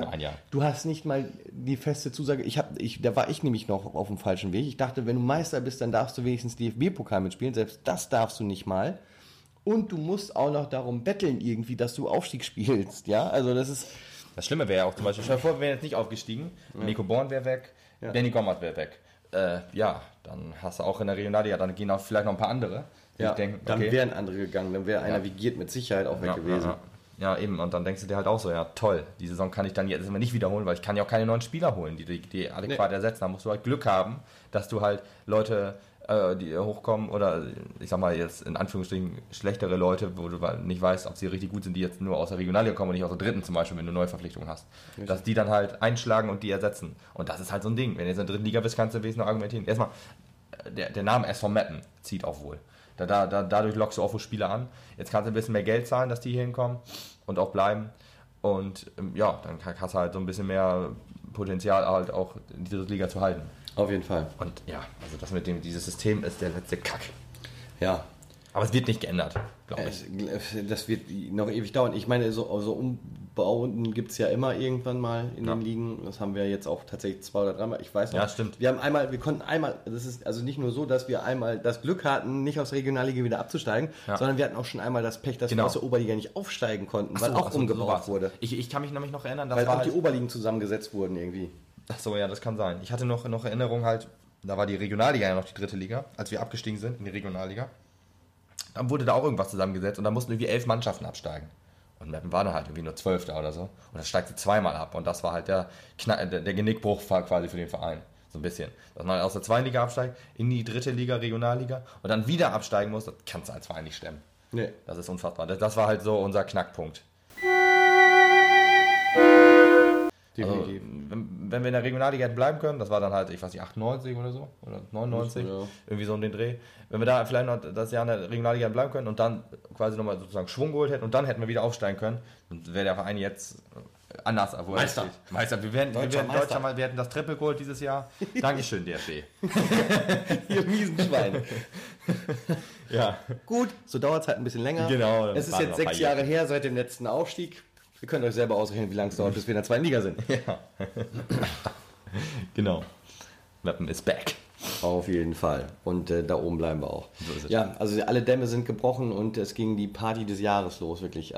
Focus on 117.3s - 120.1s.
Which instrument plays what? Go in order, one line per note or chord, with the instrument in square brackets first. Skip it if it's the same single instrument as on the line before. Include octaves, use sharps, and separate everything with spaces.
[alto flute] F#4 [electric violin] G5 B6
[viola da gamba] D#4 F4 [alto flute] B4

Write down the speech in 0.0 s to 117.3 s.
Für ein Jahr. Du hast nicht mal die feste Zusage. Ich habe, ich, da war ich nämlich noch auf dem falschen Weg. Ich dachte, wenn du Meister bist, dann darfst du wenigstens DFB-Pokal mitspielen. Selbst das darfst du nicht mal. Und du musst auch noch darum betteln irgendwie, dass du Aufstieg spielst. Ja, also das ist, Das Schlimme wäre ja auch zum Beispiel, stell vor, wir wären jetzt nicht aufgestiegen, Nico Born wäre weg, Ja. Danny Gommert wäre weg. Äh, ja, dann hast du auch in der Regionalliga, dann gehen auch vielleicht noch ein paar andere, ja, denken, dann okay, wären andere gegangen. Dann wäre einer wie Giert mit Sicherheit auch weg ja, gewesen. Ja, eben, und dann denkst du dir halt auch so, ja toll, die Saison kann ich dann jetzt immer nicht wiederholen, weil ich kann ja auch keine neuen Spieler holen, die die, die adäquat ersetzen. Da musst du halt Glück haben, dass du halt Leute, äh, die hochkommen oder ich sag mal jetzt in Anführungsstrichen schlechtere Leute, wo du nicht weißt, ob sie richtig gut sind, die jetzt nur aus der Regionalliga kommen und nicht aus der dritten zum Beispiel, wenn du neue Verpflichtungen hast. Dass die dann halt einschlagen und die ersetzen. Und das ist halt so ein Ding. Wenn du jetzt in der dritten Liga bist, kannst du wesentlich noch argumentieren. Erstmal, äh, der, der Name SV Meppen zieht auch wohl. Da, da, da, dadurch lockst du auch Spieler an. Jetzt kannst du ein bisschen mehr Geld zahlen, dass die hier hinkommen und auch bleiben. Und ähm, ja, dann hast du halt so ein bisschen mehr Potenzial, halt auch in die dritte Liga zu halten. Auf jeden Fall. Und ja, also das mit dem, dieses System ist der letzte Kack. Ja. Aber es wird nicht geändert, glaube ich. Es, das wird noch ewig dauern. Ich meine, so, so Umbauten gibt es ja immer irgendwann mal in Ja. den Ligen. Das haben wir jetzt auch tatsächlich zwei oder dreimal. Ich weiß noch. Ja, stimmt. Wir haben einmal, wir konnten einmal, das ist also nicht nur so, dass wir einmal das Glück hatten, nicht aus der Regionalliga wieder abzusteigen, Ja. sondern wir hatten auch schon einmal das Pech, dass Genau. wir aus der Oberliga nicht aufsteigen konnten, weil so, auch ach so, umgebaut so wurde. Ich, ich kann mich nämlich noch erinnern, das Weil auch halt, die Oberligen zusammengesetzt wurden irgendwie. Ach so, ja, das kann sein. Ich hatte noch, noch Erinnerung halt, da war die Regionalliga ja noch die dritte Liga, als wir abgestiegen sind in die Regionalliga. Dann wurde da auch irgendwas zusammengesetzt und da mussten irgendwie elf Mannschaften absteigen. Und Meppen war dann halt irgendwie nur Zwölfter oder so. Und das steigt sie zweimal ab. Und das war halt der, Kna der, der Genickbruch quasi für den Verein. So ein bisschen. Dass man aus der zweiten Liga absteigt, in die dritte Liga, Regionalliga und dann wieder absteigen muss, das kannst du als Verein nicht stemmen. Nee. Das ist unfassbar. Das, das war halt so unser Knackpunkt.